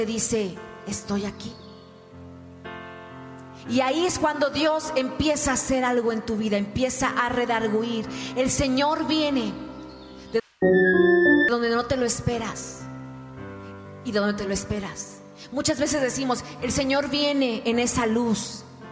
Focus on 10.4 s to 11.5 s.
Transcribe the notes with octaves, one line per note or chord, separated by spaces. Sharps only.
F#3 A#6
A6
G#6
F4 A6
D4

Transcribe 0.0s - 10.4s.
dice, estoy aquí. Y ahí es cuando Dios empieza a hacer algo en tu vida, empieza a redarguir. El Señor viene de